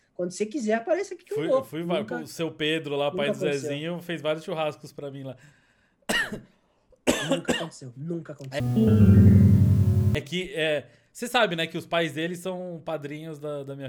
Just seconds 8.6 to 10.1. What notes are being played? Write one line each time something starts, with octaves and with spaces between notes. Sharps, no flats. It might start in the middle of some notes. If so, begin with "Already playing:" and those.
Already playing: B2 B3
A3
G#2 G#3
F#2 F#3
B2
C#3